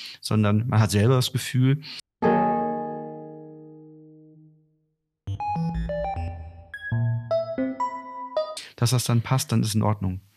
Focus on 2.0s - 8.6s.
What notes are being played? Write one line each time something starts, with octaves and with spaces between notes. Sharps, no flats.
D#3 F#3 A#3 G#4 A4
G2
G#5
E3
A1
D5
G5
E2
G#6
A#2
E5
C4
B5
D#5